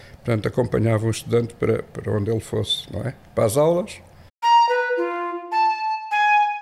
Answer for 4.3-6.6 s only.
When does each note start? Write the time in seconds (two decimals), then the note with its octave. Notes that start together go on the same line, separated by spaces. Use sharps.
4.43 A#5
4.69 B4
4.97 F4
5.52 A5
6.11 G#5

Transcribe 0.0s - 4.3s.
Portanto, acompanhavam o estudante para, para onde ele fosse, não é? Para as aulas,